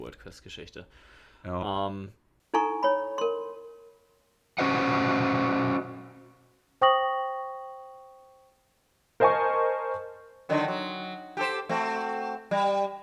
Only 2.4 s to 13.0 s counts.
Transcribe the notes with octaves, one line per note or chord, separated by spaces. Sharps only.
D#4 E4 A4 G#5 A#5 C#6
C#5 B5
A#4 C6
C#4 F#4 C5 D#5 F#5
C5 G5 C#6 D#6 A#6 F#7
A#4 C5 D#5 G#5 A5 C#6
D3 D#3 F#3
F#3
G4 A4 C5
A3 C4 F#4
G3